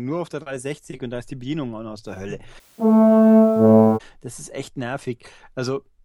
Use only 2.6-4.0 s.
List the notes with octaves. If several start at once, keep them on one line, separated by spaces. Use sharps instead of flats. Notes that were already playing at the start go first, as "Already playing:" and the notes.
A3
A2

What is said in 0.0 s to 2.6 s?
Nur auf der 360 und da ist die Bedienung auch noch aus der Hölle.